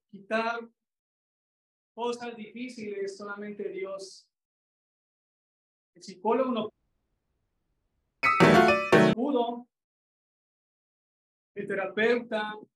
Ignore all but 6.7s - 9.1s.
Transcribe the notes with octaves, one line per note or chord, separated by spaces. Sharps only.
D#6 E6 B6 C#7 D#7
E2 D#3 F#3 G3 A3 B3
A3 F4 F#4
D5 D#7
C3 D#3 F#3 G3 A3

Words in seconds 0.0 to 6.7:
quitar cosas difíciles, solamente Dios. El psicólogo no